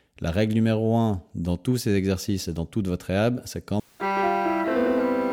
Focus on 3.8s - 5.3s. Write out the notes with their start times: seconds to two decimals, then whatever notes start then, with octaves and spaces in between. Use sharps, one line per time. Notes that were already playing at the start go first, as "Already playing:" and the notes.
4.00 G3 G4
4.17 G4
4.22 F4
4.45 E4
4.66 A3 C4
4.76 B3
4.86 C4
4.99 G3